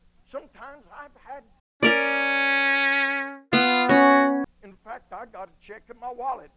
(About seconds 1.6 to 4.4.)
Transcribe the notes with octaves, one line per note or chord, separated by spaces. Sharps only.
C#4 A#4 D5
B3 F4
C#4 F#4